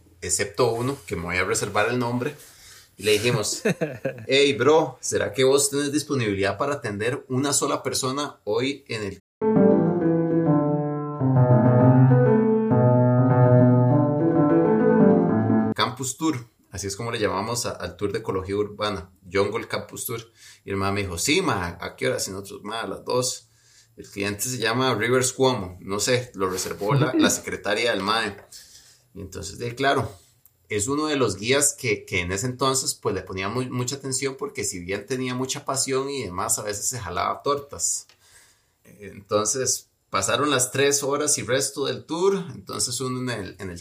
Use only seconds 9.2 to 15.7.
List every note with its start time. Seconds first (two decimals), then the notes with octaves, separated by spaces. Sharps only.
9.41 A3
9.56 G3
9.70 E3
9.86 F3
10.01 E3
10.30 E3
10.46 D3
11.20 C3
11.36 B2
11.51 A2
11.65 B2
11.80 C3
12.10 B3
12.26 A3
12.70 B2
13.18 C3
13.30 B2
13.45 B2
13.60 B2
13.90 D3
14.20 E3
14.31 E3
14.35 D3
14.49 E3
14.65 A3
14.80 B3
14.89 A3
15.00 G3
15.09 F3
15.29 A2
15.50 A2